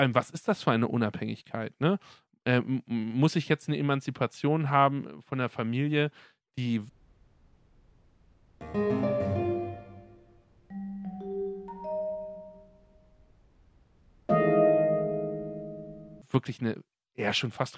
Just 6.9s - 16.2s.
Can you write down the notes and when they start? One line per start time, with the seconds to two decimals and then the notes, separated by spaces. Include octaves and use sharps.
8.61 D#2
8.74 G#3
8.90 C3
9.03 D5
9.20 G2
9.35 F4
10.70 G3
11.05 F#3
11.21 G4
11.68 A#5
11.84 D#5
14.29 D#3 E3 G#3 A3 D#5 F5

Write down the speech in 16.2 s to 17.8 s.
wirklich eine eher schon fast